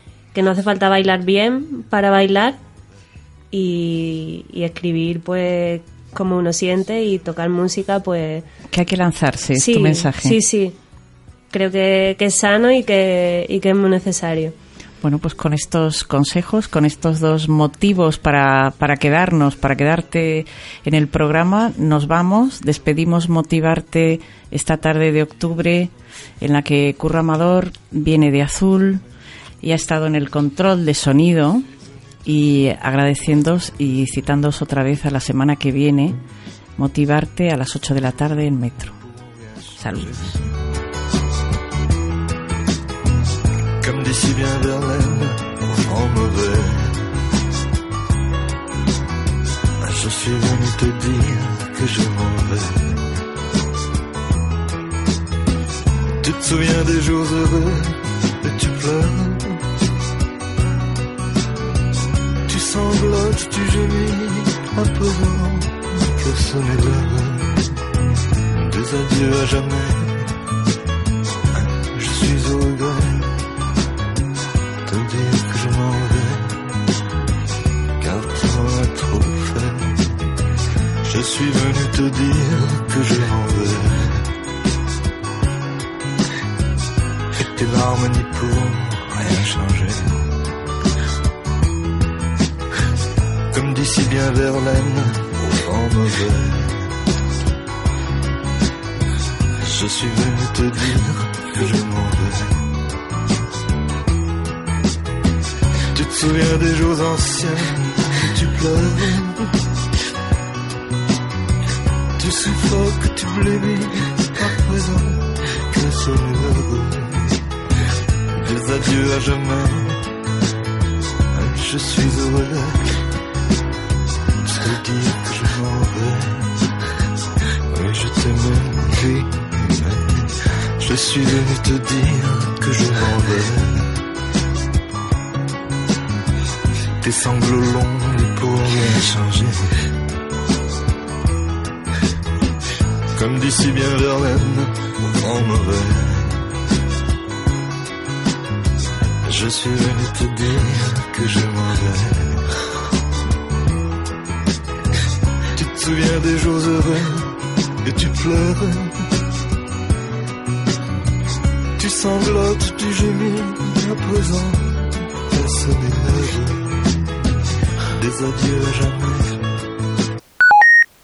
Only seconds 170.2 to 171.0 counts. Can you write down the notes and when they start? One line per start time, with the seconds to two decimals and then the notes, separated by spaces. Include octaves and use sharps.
170.41 F#6
170.51 G#5
170.62 A#6